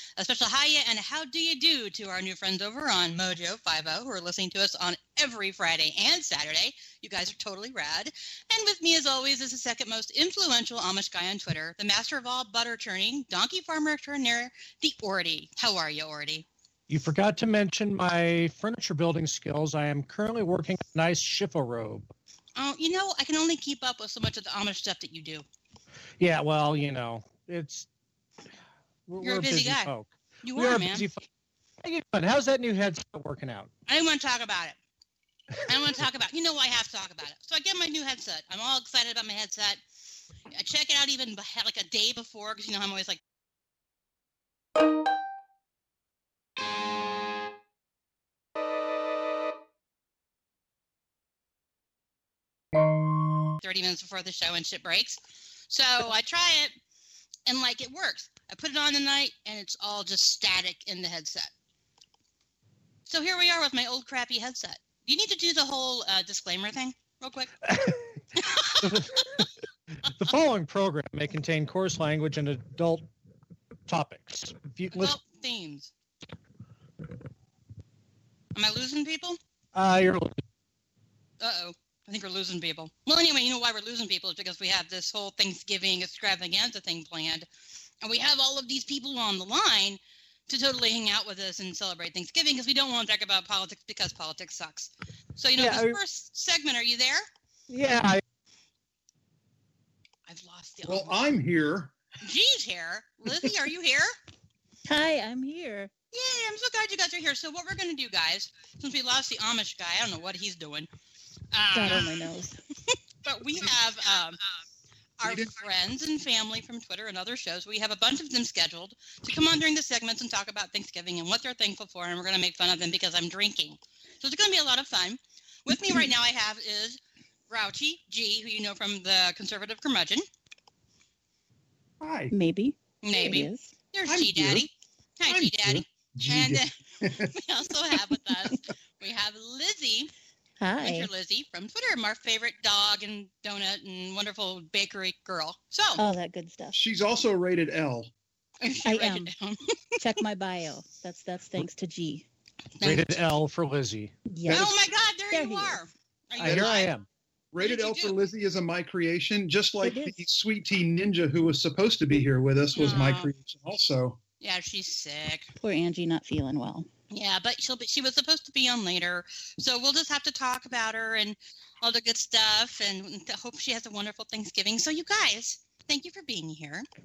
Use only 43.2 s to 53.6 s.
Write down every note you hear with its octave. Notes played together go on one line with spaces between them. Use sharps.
D#4 A#4 D#5
G5
G#4 C5
D#4 A4 B4 D5 D#5
D#3 D#4 C6 C#6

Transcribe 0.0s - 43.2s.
A special hiya and how do you do to our new friends over on Mojo 50 who are listening to us on every Friday and Saturday. You guys are totally rad. And with me, as always, is the second most influential Amish guy on Twitter, the master of all butter churning, donkey farmer extraordinaire, the Orty. How are you, Orty? You forgot to mention my furniture building skills. I am currently working a nice chifforobe. Oh, you know, I can only keep up with so much of the Amish stuff that you do. Yeah, well, you know, it's we're, You're a busy, busy guy. Folk. You we are, are man. Busy folk. How's that new headset working out? I don't want to talk about it. I don't want to talk about. It. You know, I have to talk about it. So I get my new headset. I'm all excited about my headset. I check it out even like a day before because you know I'm always like